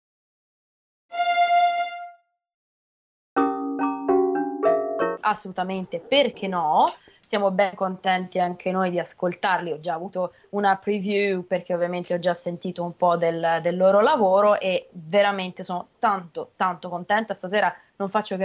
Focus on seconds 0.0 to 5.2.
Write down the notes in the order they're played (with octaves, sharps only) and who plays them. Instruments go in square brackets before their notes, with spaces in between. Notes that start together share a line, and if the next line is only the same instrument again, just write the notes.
[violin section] F5
[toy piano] C#4 E4 G4 A#4 D6 D#6
C#4 A#5 D6
C#4 F#4 G4 F5
D4
G#4 A#4 E5 F5
E4 A#4 C#5 C#6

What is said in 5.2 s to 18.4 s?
assolutamente perché no? Siamo ben contenti anche noi di ascoltarli, ho già avuto una preview perché ovviamente ho già sentito un po' del, del loro lavoro e veramente sono tanto tanto contenta, stasera non faccio che